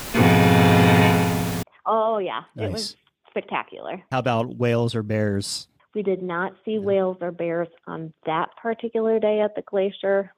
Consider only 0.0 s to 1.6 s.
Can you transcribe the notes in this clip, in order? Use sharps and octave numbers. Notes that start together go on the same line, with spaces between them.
F2 G#2 B2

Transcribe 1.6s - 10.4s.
Oh yeah, nice. it was spectacular. How about whales or bears? We did not see whales or bears on that particular day at the glacier.